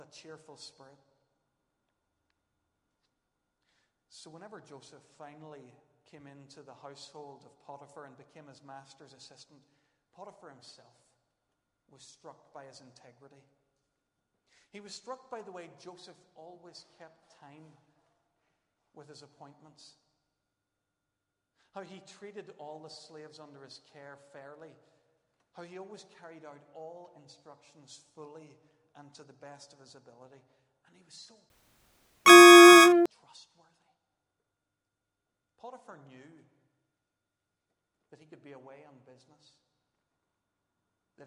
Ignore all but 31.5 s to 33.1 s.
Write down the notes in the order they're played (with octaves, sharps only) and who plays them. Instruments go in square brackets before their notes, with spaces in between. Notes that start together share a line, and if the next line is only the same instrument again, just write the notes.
[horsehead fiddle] F4 [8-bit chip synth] C#6 D#6 G#6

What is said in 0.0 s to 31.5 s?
a cheerful spirit. So, whenever Joseph finally came into the household of Potiphar and became his master's assistant, Potiphar himself was struck by his integrity. He was struck by the way Joseph always kept time with his appointments, how he treated all the slaves under his care fairly, how he always carried out all instructions fully and to the best of his ability, and he was so